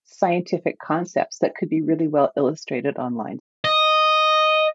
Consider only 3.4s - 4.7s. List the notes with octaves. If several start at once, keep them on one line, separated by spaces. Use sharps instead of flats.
D#5